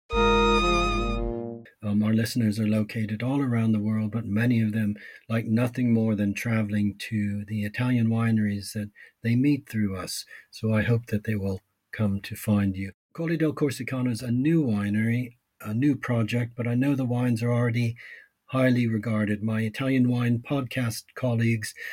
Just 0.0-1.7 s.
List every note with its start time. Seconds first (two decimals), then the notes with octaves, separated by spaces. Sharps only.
0.13 F#1 G#2 G#3 F4 A#4 D#6
0.61 F3
0.95 A#2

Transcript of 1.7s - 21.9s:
Um, our listeners are located all around the world, but many of them like nothing more than traveling to the Italian wineries that they meet through us. So I hope that they will come to find you. Colle del Corsicano is a new winery, a new project, but I know the wines are already highly regarded. My Italian wine podcast colleagues